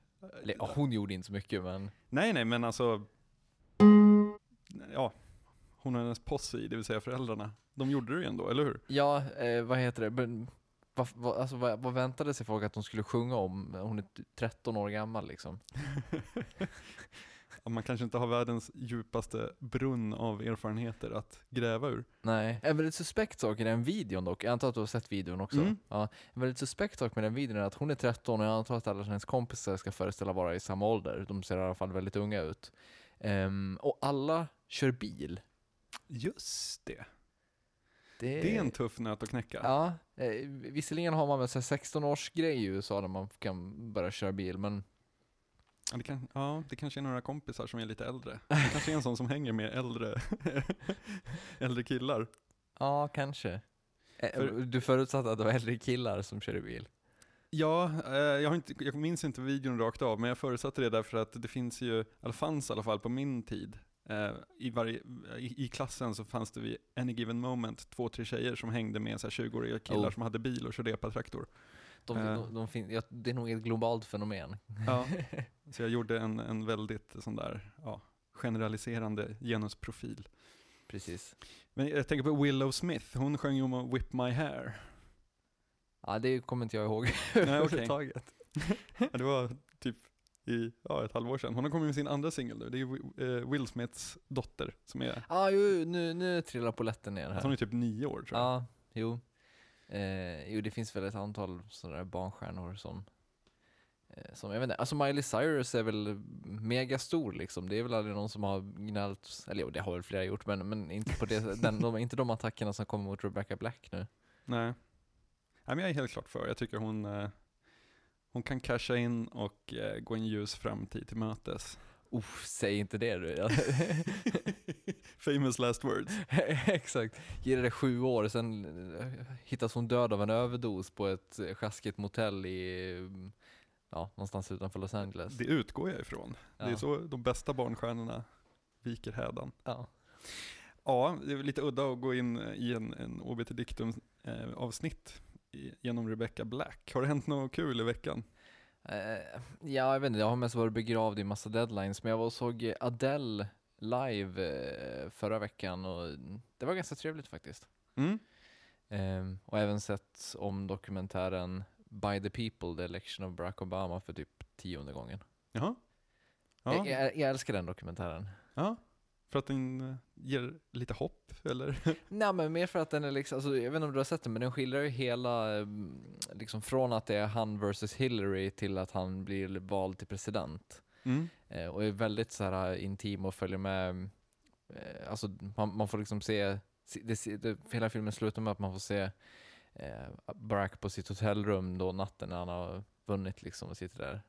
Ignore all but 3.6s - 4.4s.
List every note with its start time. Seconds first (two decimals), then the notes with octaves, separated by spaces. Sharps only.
3.80 G#3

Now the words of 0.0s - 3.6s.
Eller ja, hon gjorde inte så mycket men... Nej nej men alltså,